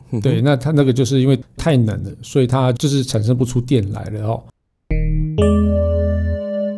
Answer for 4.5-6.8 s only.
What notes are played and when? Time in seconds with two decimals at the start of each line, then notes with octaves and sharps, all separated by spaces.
4.91 D#1 D#3
5.38 E2 G#3 D5